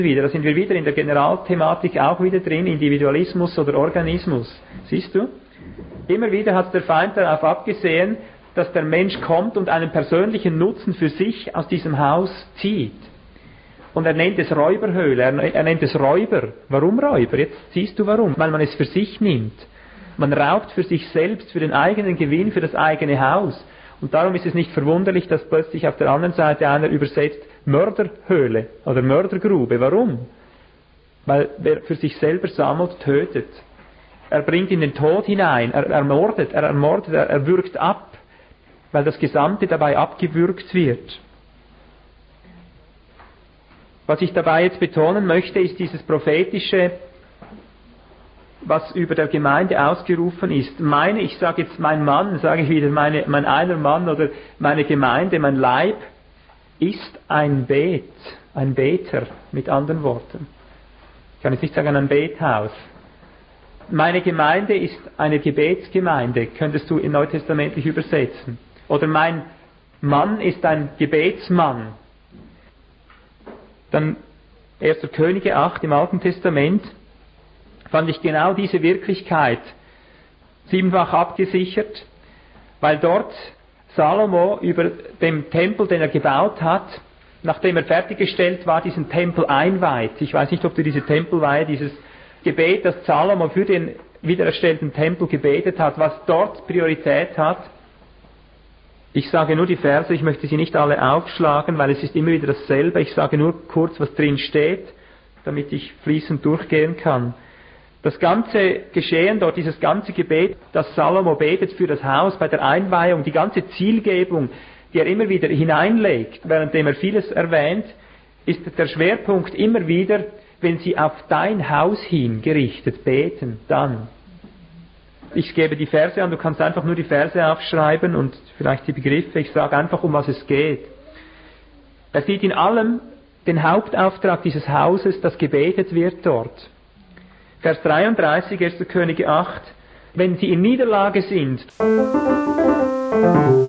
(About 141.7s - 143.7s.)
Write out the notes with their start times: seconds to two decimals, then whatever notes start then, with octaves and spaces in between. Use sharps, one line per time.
141.80 A3
141.98 C4
142.14 D4
142.25 C4
142.29 D4
142.47 D4
142.58 E4
142.63 C4
142.68 D4
142.79 C4
143.12 A3
143.23 F3
143.34 D3
143.46 C3